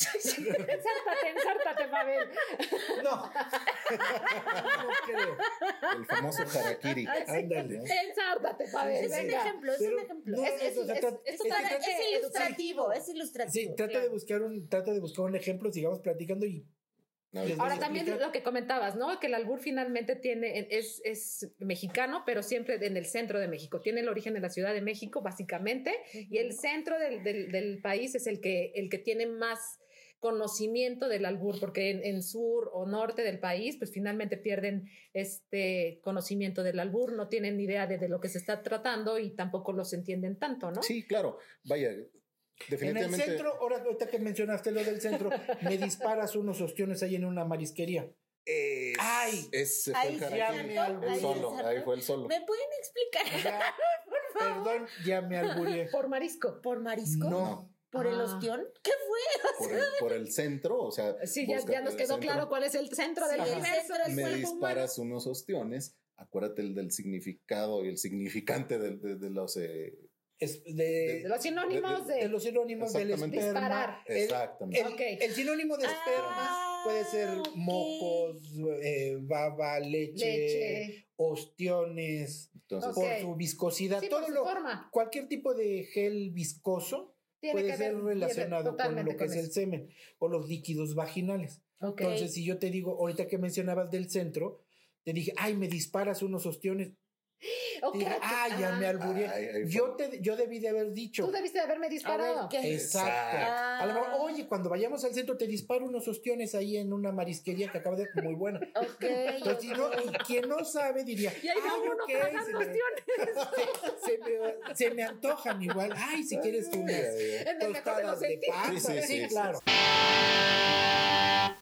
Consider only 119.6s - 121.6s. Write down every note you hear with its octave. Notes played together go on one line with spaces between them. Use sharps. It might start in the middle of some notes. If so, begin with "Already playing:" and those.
G3 A4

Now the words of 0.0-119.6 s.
Ensártate, ensártate, Pavel. No. no creo. El famoso harakiri. Ándale. Ensártate, Pavel. Es un ejemplo, es un ejemplo. no, es, ilustrativo, es ilustrativo. Sí, trata claro. de buscar un, trata de buscar un ejemplo, sigamos platicando y Ahora también lo que comentabas, ¿no? Que el albur finalmente tiene, es, es mexicano, pero siempre en el centro de México. Tiene el origen en la Ciudad de México, básicamente, y el centro del, del- del país es el que, el que tiene más conocimiento del albur, porque en, en sur o norte del país, pues finalmente pierden este conocimiento del albur, no tienen ni idea de, de lo que se está tratando y tampoco los entienden tanto, ¿no? Sí, claro. Vaya, En el centro, ahora ahorita que mencionaste lo del centro, me disparas unos ostiones ahí en una marisquería. es- Ay. ese fue Ahí el El solo, fue el solo. ¿Me pueden explicar? Ya, perdón, ya me alburé. Por marisco. ¿Por marisco? No. ¿Por el Ah. ostión? ¿Qué fue? Por el, por el centro, o sea. Sí, ya, ya nos quedó claro cuál es el centro del Sí, el universo centro del Me cuerpo humano. disparas unos ostiones. Acuérdate el del significado y el significante de, de- de los. eh, Es De de, los sinónimos de de, los sinónimos del esperma. El, Exactamente. el- sinónimo de esperma Ah, puede ser mocos, eh, baba, leche, Leche. ostiones, entonces, por su viscosidad. Sí, todo su lo, forma. cualquier tipo de gel viscoso Tiene puede ser ver- relacionado con lo que es el semen o los líquidos vaginales. Entonces, si yo te digo, ahorita que mencionabas del centro, te dije, ay, me disparas unos ostiones. Ok. Dije, ah, ya me. Ay, ay, yo, te, yo debí de haber dicho. Tú debiste de haberme A ver, disparado. Exacto. Ah. A lo mejor, oye, cuando vayamos al centro te disparo unos ostiones ahí en una marisquería que acaba de muy buena. Ok, Entonces, no, y quien no sabe diría, Y ahí "Ay, uno se me- se, se me, se me antojan igual. Ay, si quieres tú unas En el mejor de los tostadas de sentidos. pan. Sí, sí, sí, claro.